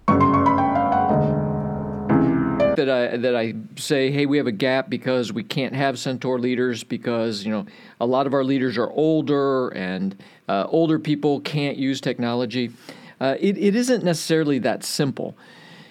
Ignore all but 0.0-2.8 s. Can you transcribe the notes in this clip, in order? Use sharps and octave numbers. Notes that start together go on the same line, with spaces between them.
G1 F#2 C#3 C#6
C6
C#6
B5
G5
F5
F#5
E1 D2 D3 D#5
C#2 C3 E3
D5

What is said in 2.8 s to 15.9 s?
that I that I say, hey, we have a gap because we can't have centaur leaders because you know a lot of our leaders are older and uh, older people can't use technology. Uh, it, it isn't necessarily that simple.